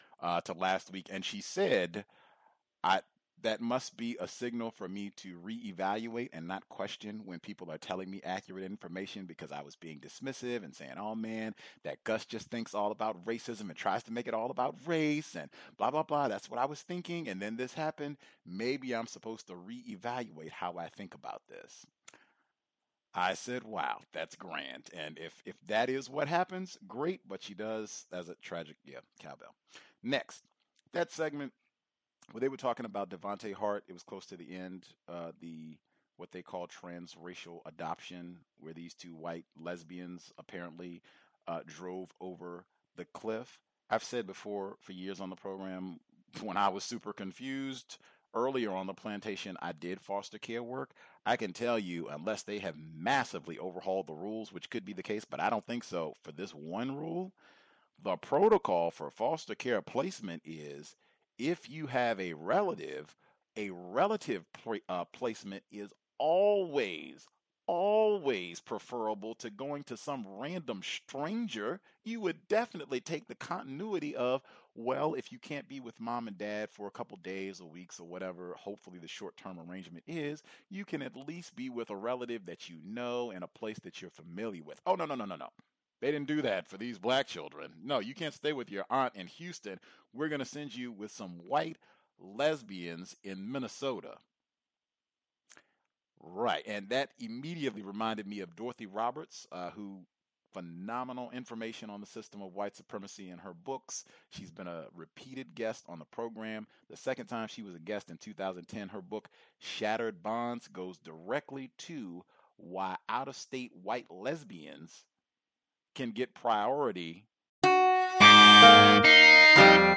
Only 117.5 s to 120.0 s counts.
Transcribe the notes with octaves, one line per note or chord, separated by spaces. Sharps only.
F#4
G#2 D6 G6
A#3
D#4 C7
F2 G3 G4